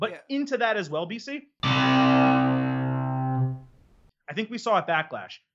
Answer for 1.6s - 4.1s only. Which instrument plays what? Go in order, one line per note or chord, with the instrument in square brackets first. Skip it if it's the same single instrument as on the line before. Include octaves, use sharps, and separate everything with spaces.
[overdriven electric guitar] C3 D5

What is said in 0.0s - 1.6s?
But Yeah. into that as well, BC,